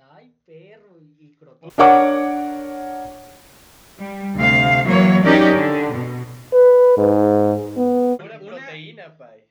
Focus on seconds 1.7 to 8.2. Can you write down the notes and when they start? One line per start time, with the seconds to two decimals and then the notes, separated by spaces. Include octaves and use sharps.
1.78 D4 A#4 C#5 F#5 D6
3.99 G3
4.35 D2 C3 F5
4.84 E3 F#3 A#3 C#5
5.23 F#3 C#4 D#4 G4 A#4 D5
5.55 D3
5.93 B2
6.53 B4
6.98 G#2
7.77 B3